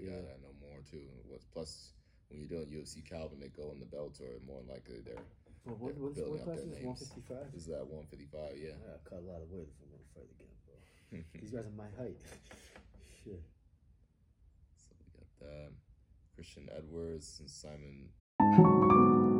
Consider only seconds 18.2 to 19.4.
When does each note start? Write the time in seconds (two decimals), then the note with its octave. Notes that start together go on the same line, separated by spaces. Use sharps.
18.40 G#2 A5
18.58 F#3
18.65 C#6
18.78 G#2 C#6
18.90 D6
18.96 B3